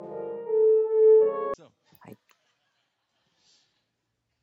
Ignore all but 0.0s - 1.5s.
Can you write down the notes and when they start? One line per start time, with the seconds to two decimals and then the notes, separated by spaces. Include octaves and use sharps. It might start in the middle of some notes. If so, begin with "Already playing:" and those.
Already playing: G2 D3 F3 G#3
0.12 A#4
0.47 A4
0.84 A4
1.20 C#3 F3 G#3 C4 C#5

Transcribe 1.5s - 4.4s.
はい、